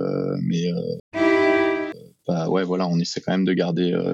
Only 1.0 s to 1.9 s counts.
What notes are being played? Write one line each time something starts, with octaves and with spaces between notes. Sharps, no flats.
D#4 E4 G4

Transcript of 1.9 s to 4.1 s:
bah, ouais, voilà, on essaie quand même de garder,